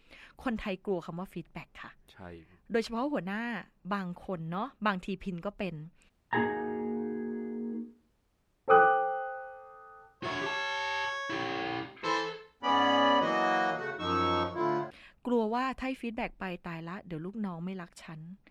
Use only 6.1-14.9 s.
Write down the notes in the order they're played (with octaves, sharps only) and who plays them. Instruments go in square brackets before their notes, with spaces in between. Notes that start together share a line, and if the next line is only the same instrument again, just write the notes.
[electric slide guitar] A#3 D#4 F#4 G#4 G#5 A#5
[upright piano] A4 C5 G5 D6 D#6 F#6
[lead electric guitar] F#4 E5 [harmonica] C#5
[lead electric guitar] G4 A5
E4 G4
[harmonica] E3 C5 [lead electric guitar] A4
[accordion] G#2 B3 C#4 D5 B5
E3 F#3 A#3 F#4 D#5
C#3 A3 F#4 F#5
F#2 F3 D#4 C#6 E6
A2 D3 E4 F4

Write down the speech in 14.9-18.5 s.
กลัวว่าถ้า feedback ไปตายละ เดี๋ยวลูกน้องไม่รักฉัน